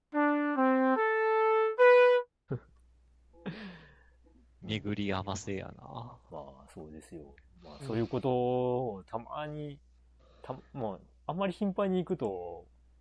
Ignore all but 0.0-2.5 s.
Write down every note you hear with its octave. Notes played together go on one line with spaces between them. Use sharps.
D4
C4
A4
B4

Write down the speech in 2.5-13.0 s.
巡り合わせやな。まあ、そうですよ。まあ、そういうことをたまに、た、まあ、あんまり頻繁に行くと